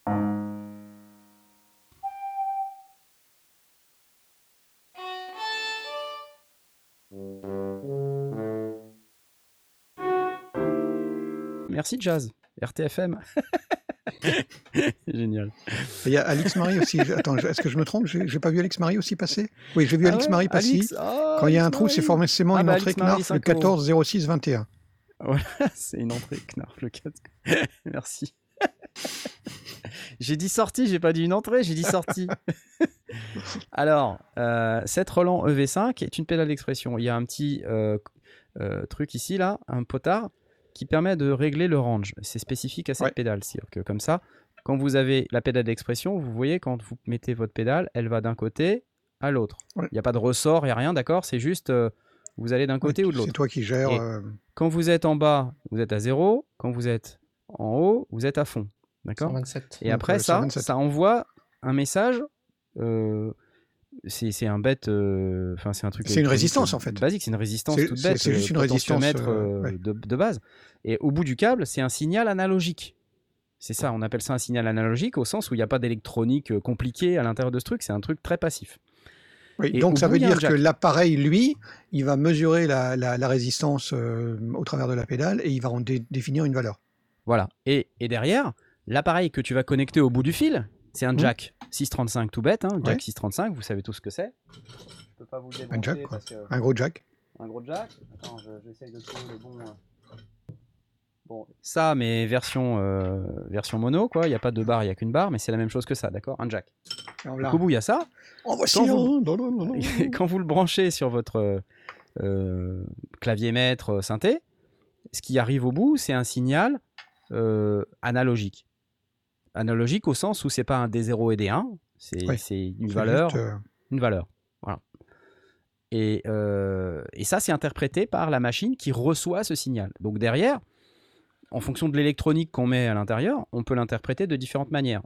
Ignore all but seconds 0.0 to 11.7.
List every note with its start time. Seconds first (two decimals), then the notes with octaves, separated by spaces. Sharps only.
0.07 G#2
2.03 G5
4.96 F#4
5.35 A4 A5
5.86 D5
7.12 G2
7.43 G2
7.83 C#3
8.31 A2
9.99 F#4
10.54 D#3 A#3 E4 G4 C5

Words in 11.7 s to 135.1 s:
Merci Jazz. RTFM. Génial. Il y a Alix Marie aussi. Attends, est-ce que je me trompe? J'ai pas vu Alix Marie aussi passer? Oui, j'ai vu Ah Alix ouais, Marie passer. Oh, Quand il y a un trou, c'est forcément Ah une bah, entrée Knarf le 5 euros. 14 06 21. C'est une entrée Knarf le 4. Merci. j'ai dit sortie, j'ai pas dit une entrée, j'ai dit sortie. Alors, euh, cette Roland EV5 est une pédale d'expression. Il y a un petit euh, euh, truc ici, là, un potard, qui permet de régler le range. C'est spécifique à cette Ouais. pédale. C'est-à-dire que comme ça, quand vous avez la pédale d'expression, vous voyez, quand vous mettez votre pédale, elle va d'un côté à l'autre. Il Ouais. n'y a pas de ressort, il n'y a rien, d'accord? C'est juste, euh, vous allez d'un côté ou de l'autre. C'est toi qui gères. Euh, Quand vous êtes en bas, vous êtes à zéro. Quand vous êtes en haut, vous êtes à fond. D'accord? 127. Et après euh, ça, 127. ça envoie un message. Euh, c'est un bête. euh, Enfin, c'est un truc. C'est une résistance, euh, en fait. Basique, c'est une résistance toute bête. c'est juste euh, une résistance, euh, euh, ouais. de, de base. Et au bout du câble, c'est un signal analogique. C'est ça, on appelle ça un signal analogique au sens où il n'y a pas d'électronique euh, compliquée à l'intérieur de ce truc. C'est un truc très passif. Oui, Et donc ça bout, veut dire que l'appareil, lui, il va mesurer la, la- la résistance euh, au travers de la pédale et il va en dé- définir une valeur. Voilà. Et, et derrière, l'appareil que tu vas connecter au bout du fil, c'est un Mhm. jack 635 tout bête, hein, jack Ouais. 635, vous savez tous ce que c'est. Je peux pas vous le Un jack, quoi. parce que Un gros jack. un gros jack. Attends, je- j'essaye de trouver le bon. euh. Bon, ça, mais version euh, version mono, quoi. Il n'y a pas de barre, il n'y a qu'une barre, mais c'est la même chose que ça, d'accord? Un jack. Au bout, il y a ça? en voici quand un. vous- Non, non, non, non. Quand vous le branchez sur votre euh, clavier maître synthé, ce qui arrive au bout, c'est un signal euh, analogique. Analogique au sens où c'est pas un D0 et D1, c'est Ouais. c'est une valeur, juste, euh, une valeur. Voilà. Et, euh, et ça, c'est interprété par la machine qui reçoit ce signal. Donc derrière, en fonction de l'électronique qu'on met à l'intérieur, on peut l'interpréter de différentes manières.